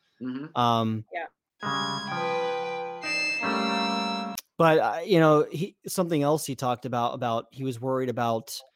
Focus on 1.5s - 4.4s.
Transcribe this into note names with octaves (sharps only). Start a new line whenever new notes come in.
C#3 G3 G#3 G#6
F3 B4 G5
D#4 D5 C7 E7
G3 A3 A#3 C#4 E6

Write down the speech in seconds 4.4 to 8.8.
but uh, you know, he something else he talked about about he was worried about